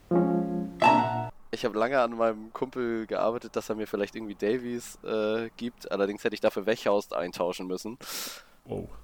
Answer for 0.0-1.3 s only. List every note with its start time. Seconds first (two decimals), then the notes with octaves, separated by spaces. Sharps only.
0.11 F3 G#3 C#4
0.82 C3 A#3 D4 E5 A5 A#5
0.97 A#2 F#5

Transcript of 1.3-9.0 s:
ich habe lange an meinem Kumpel gearbeitet, dass er mir vielleicht irgendwie Davies äh, gibt. Allerdings hätte ich dafür Wechhaust eintauschen müssen. Oh.